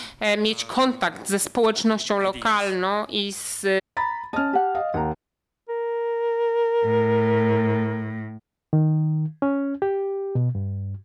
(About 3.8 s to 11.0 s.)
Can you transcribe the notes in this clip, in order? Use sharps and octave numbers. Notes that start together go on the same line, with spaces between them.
A#5 B5 A6
C#4 D#5 A5 F6
G4 F#5
D#5 F5
D#2 F#5 A#5
A#4
A2
D#3
C#4
G4
B2
G2